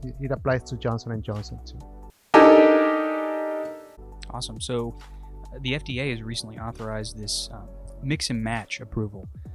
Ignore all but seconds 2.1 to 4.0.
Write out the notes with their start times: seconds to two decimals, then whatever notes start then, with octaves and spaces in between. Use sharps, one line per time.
2.34 D4 D#4 G4 A4 A#4 G#5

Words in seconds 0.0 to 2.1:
it applies to Johnson & Johnson too.